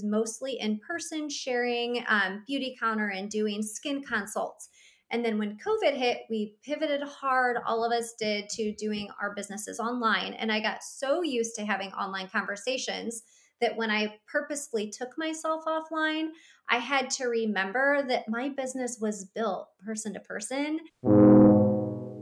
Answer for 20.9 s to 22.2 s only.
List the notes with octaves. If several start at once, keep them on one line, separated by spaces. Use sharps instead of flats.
G#2 B2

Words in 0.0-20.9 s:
mostly in person sharing um, Beautycounter and doing skin consults. And then when COVID hit, we pivoted hard, all of us did, to doing our businesses online. And I got so used to having online conversations that when I purposefully took myself offline, I had to remember that my business was built person to person